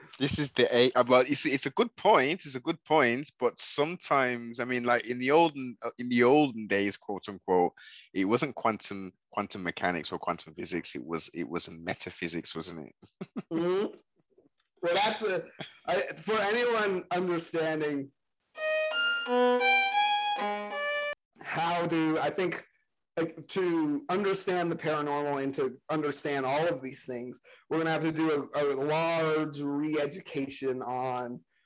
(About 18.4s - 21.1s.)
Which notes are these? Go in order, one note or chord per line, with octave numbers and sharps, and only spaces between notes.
D#5
F6
B3
G5
G#5
G#3
D5